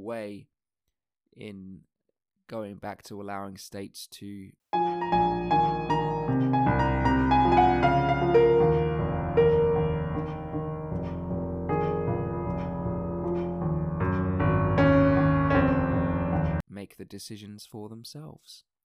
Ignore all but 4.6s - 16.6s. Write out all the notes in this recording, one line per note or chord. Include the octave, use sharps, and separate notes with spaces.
F3 G#5
A#5
A#1 G#5
D#3 G#5
D#3 A#5
C3
G#5
C2
A#5
C3 A#5
G#5
F3
G#5
F#5
C#3 F5
F5
F3
A#4
D#2
F1
D#2 A#4
D#2
D#3
D#3
F1
F1
D#3 G#4
C#2
F1
F1
F3
D#2
F#2
G#1
D#2 C#4
D#2
C#4
F1 C4
F1
D#2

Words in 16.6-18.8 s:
make the decisions for themselves,